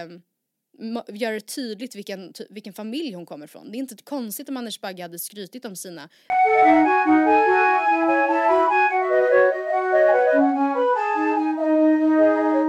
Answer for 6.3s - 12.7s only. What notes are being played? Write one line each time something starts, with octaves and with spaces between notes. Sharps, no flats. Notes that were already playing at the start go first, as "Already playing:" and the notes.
Already playing: F#5
A4
D#5
D#4 E5
F#5
F#4 G#5
D#4 F#5
A4 G#5
F#4
E4
E4
C#5 G#5
E4 A5
F#4 B5
F#4 G#5
F#4 F#5
E5
B4 D#5
D#5
F#4 C#5
F#4 D#5
E5
F#4 F#5
C#5 D#5
G#5
B4 F#5
D#5
C#4
F#5
C#4 G#5
B4 B5
G#4 A5
D#4
D#4 G#5
D#4 E5
D#5
D#4
D#4
G#4
D#4
C#5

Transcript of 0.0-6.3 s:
ma- göra det tydligt vilken, vilken familj hon kommer ifrån. Det är inte konstigt om Anders Bagge hade skrytit om sina